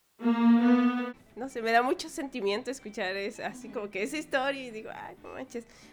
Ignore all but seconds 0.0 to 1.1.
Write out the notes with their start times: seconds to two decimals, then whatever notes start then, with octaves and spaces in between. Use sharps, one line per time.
0.23 A#3
0.63 B3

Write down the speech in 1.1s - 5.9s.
no sé, me da mucho sentimiento escuchar es, así como que esa historia y digo, ay, no manches.